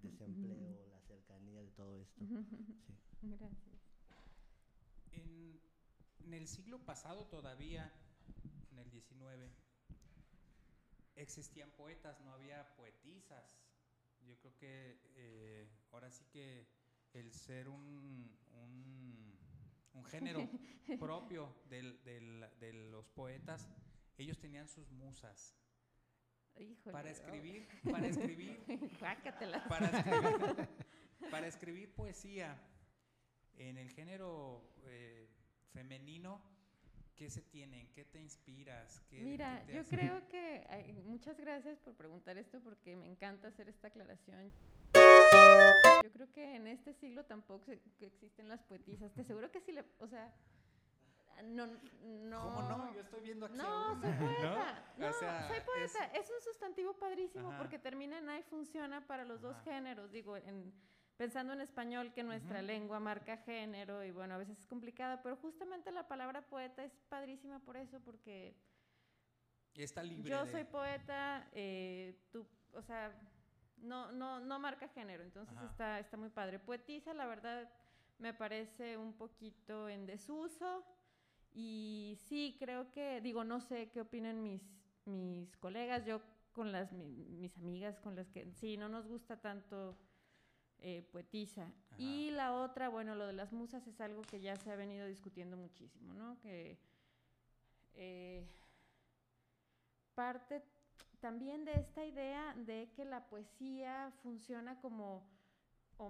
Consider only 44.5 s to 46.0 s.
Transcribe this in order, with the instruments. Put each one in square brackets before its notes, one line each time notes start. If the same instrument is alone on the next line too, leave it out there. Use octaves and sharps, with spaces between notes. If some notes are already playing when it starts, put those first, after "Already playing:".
[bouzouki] F#4 A4 C#5 [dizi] D#5 [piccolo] C#6
[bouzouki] G3 [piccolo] D#6
[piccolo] A6
[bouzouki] E4 C5 [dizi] C6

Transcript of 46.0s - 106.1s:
Yo creo que en este siglo tampoco se- existen las poetisas. Te aseguro que si le, o sea, no, no. ¿Cómo no? Yo estoy viendo aquí. No, una, soy poeta. ¿no? No, O sea, soy es- poeta. Es, un sustantivo padrísimo Ajá. porque termina en A y funciona para los dos géneros. Digo, en, pensando en español, que nuestra lengua marca género y bueno, a veces es complicada, pero justamente la palabra poeta es padrísima por eso, porque está libre. yo de- soy poeta, eh, tú, o sea, no, no, no marca género, entonces Ajá. está, está muy padre. Poetisa, la verdad, me parece un poquito en desuso y sí, creo que, digo, no sé qué opinan mis, mis colegas, yo con las, mi- mis amigas con las que, sí, no nos gusta tanto eh, poetisa. Y la otra, bueno, lo de las musas es algo que ya se ha venido discutiendo muchísimo, ¿no? Que... eh, parte también de esta idea de que la poesía funciona como, o